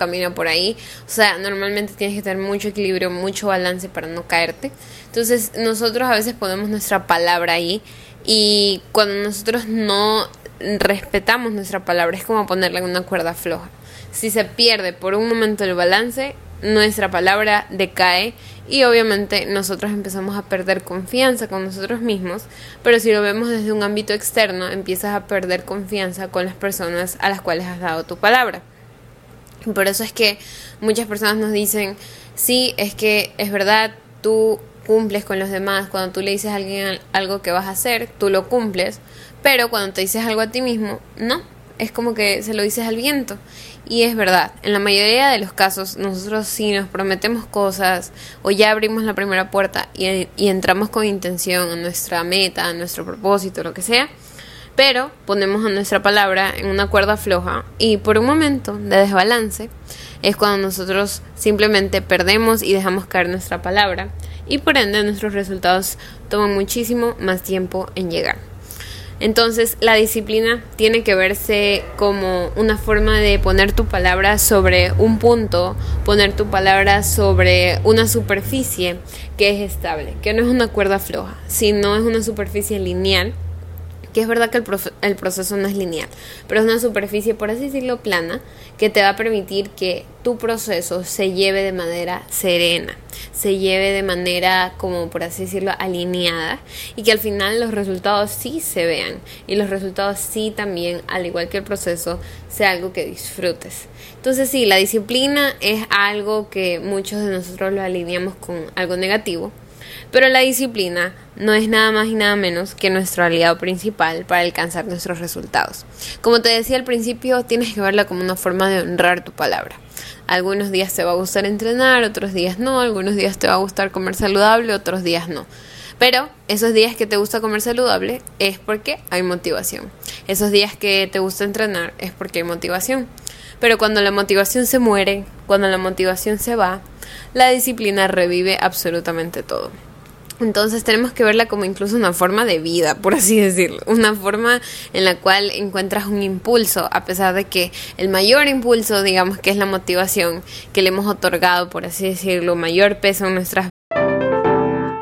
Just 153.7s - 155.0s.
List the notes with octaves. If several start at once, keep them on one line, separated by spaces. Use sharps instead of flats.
E5
E2 C3 G3 D5
D5
C5
A4
E2 C3 G3 A4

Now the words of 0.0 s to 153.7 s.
camina por ahí. O sea, normalmente tienes que tener mucho equilibrio, mucho balance para no caerte. Entonces nosotros a veces ponemos nuestra palabra ahí y cuando nosotros no respetamos nuestra palabra es como ponerla en una cuerda floja. Si se pierde por un momento el balance, nuestra palabra decae y obviamente nosotros empezamos a perder confianza con nosotros mismos, pero si lo vemos desde un ámbito externo, empiezas a perder confianza con las personas a las cuales has dado tu palabra. Por eso es que muchas personas nos dicen, sí, es que es verdad, tú cumples con los demás, cuando tú le dices a alguien algo que vas a hacer, tú lo cumples, pero cuando te dices algo a ti mismo, no, es como que se lo dices al viento. Y es verdad, en la mayoría de los casos nosotros sí nos prometemos cosas o ya abrimos la primera puerta y, entramos con intención a nuestra meta, a nuestro propósito, lo que sea, pero ponemos a nuestra palabra en una cuerda floja y por un momento de desbalance es cuando nosotros simplemente perdemos y dejamos caer nuestra palabra y por ende nuestros resultados toman muchísimo más tiempo en llegar. Entonces la disciplina tiene que verse como una forma de poner tu palabra sobre un punto, poner tu palabra sobre una superficie que es estable, que no es una cuerda floja, sino es una superficie lineal que es verdad que el, el, proceso no es lineal, pero es una superficie, por así decirlo, plana, que te va a permitir que tu proceso se lleve de manera serena, se lleve de manera, como por así decirlo, alineada y que al final los resultados sí se vean y los resultados sí también, al igual que el proceso, sea algo que disfrutes. Entonces sí, la disciplina es algo que muchos de nosotros lo alineamos con algo negativo, pero la disciplina no es nada más y nada menos que nuestro aliado principal para alcanzar nuestros resultados. Como te decía al principio, tienes que verla como una forma de honrar tu palabra. Algunos días te va a gustar entrenar, otros días no, algunos días te va a gustar comer saludable, otros días no. Pero esos días que te gusta comer saludable es porque hay motivación. Esos días que te gusta entrenar es porque hay motivación. Pero cuando la motivación se muere, cuando la motivación se va, la disciplina revive absolutamente todo. Entonces tenemos que verla como incluso una forma de vida, por así decirlo, una forma en la cual encuentras un impulso, a pesar de que el mayor impulso, digamos que es la motivación que le hemos otorgado, por así decirlo, mayor peso en nuestras